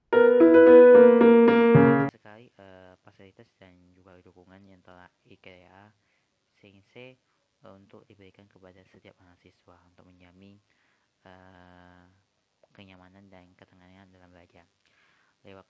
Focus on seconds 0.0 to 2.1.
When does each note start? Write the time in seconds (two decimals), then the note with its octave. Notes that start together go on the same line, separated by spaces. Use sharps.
0.13 B3 A#4
0.40 E4
0.54 B4
0.66 B3
0.95 A#3
1.21 A#3
1.48 A#3
1.74 C#3